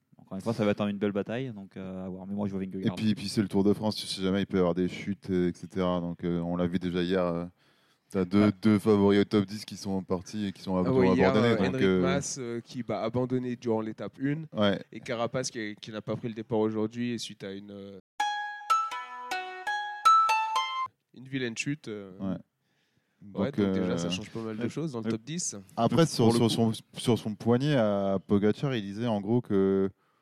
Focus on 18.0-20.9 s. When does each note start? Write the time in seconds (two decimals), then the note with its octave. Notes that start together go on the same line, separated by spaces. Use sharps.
18.20 G#5
18.70 E6
18.91 B3
19.31 F#4
19.67 G#5
20.05 E6
20.29 A5
20.56 C6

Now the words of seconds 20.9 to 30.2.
une vilaine chute. euh, Ouais. ouais, Donc, donc déjà, euh, ça change pas mal de ouais. choses dans le top 10. Après, sur, le sur, son, sur son poignet à Pogacar, il disait en gros que